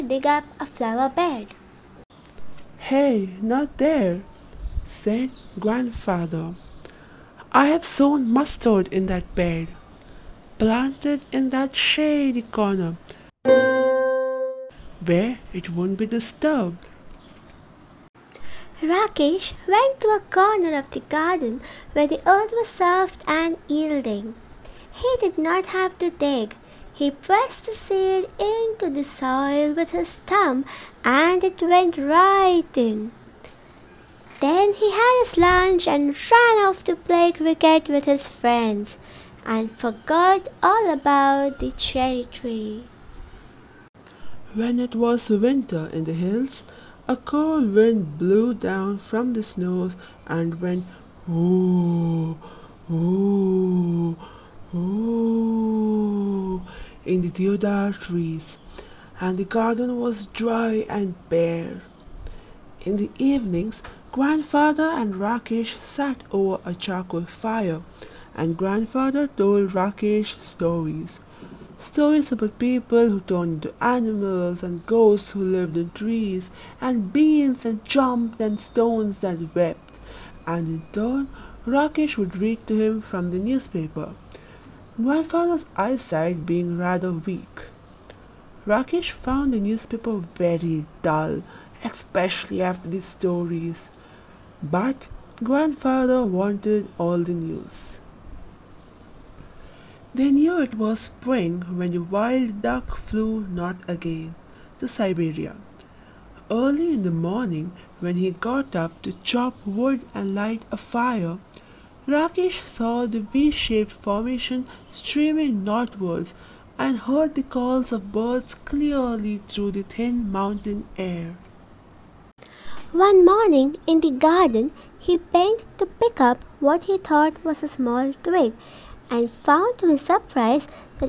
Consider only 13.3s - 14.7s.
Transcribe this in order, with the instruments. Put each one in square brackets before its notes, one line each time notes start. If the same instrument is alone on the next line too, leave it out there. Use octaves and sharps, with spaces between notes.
[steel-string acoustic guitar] C4 C5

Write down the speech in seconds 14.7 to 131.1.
where it won't be disturbed. Rakesh went to a corner of the garden where the earth was soft and yielding. He did not have to dig. He pressed the seed into the soil with his thumb and it went right in. Then he had his lunch and ran off to play cricket with his friends and forgot all about the cherry tree. When it was winter in the hills, a cold wind blew down from the snows and went ooh, ooh, ooh in the deodar trees, and the garden was dry and bare. In the evenings, grandfather and Rakesh sat over a charcoal fire, and grandfather told Rakesh stories. Stories about people who turned into animals and ghosts who lived in trees and beams and jumped and stones that wept. And in turn, Rakesh would read to him from the newspaper. Grandfather's eyesight being rather weak. Rakesh found the newspaper very dull, especially after the stories. But grandfather wanted all the news. They knew it was spring when the wild duck flew north again to Siberia. Early in the morning, when he got up to chop wood and light a fire, Rakesh saw the V-shaped formation streaming northwards and heard the calls of birds clearly through the thin mountain air. One morning in the garden, he bent to pick up what he thought was a small twig and found to his surprise that